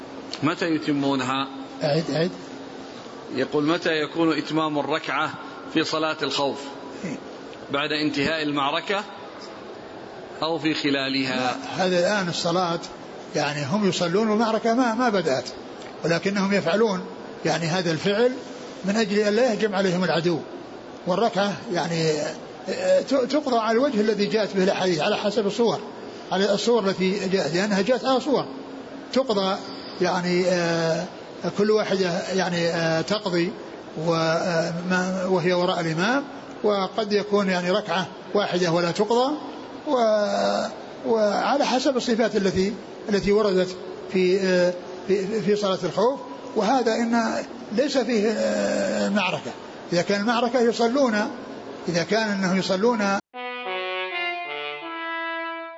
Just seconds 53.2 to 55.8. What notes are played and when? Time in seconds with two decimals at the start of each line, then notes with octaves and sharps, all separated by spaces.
53.34 B3
53.65 F#3
54.11 F4
54.46 D3
54.83 E4